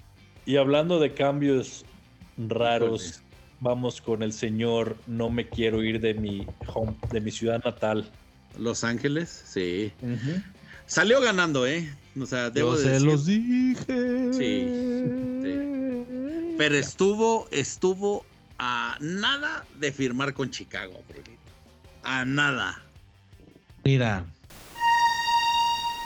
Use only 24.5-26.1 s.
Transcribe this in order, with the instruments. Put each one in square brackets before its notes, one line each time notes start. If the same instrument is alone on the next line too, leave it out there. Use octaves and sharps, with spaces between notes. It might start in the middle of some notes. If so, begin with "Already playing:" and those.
[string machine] A#5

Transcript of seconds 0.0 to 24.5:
Y hablando de cambios raros. Vamos con el señor No me quiero ir de mi home, de mi ciudad natal. Los Ángeles, sí. Salió ganando, ¿eh? O sea, debo Yo se los dije. Sí, Pero estuvo, estuvo a nada de firmar con Chicago, A nada. Mira,